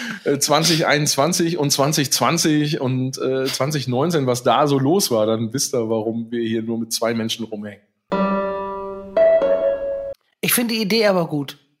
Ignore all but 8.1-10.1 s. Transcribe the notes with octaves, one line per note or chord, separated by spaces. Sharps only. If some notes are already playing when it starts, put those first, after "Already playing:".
G3
E5
C#5